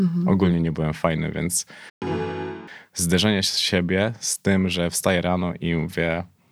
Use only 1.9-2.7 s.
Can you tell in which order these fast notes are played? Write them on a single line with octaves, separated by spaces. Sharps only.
F#2 E3 A3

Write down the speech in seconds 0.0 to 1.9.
Ogólnie nie byłem fajny, więc